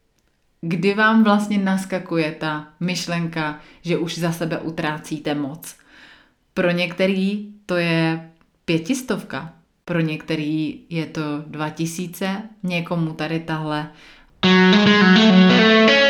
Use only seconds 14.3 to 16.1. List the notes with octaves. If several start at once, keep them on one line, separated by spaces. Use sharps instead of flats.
F#3
G#3
G#3
F#3
A3
F#3
B3
A3
C#4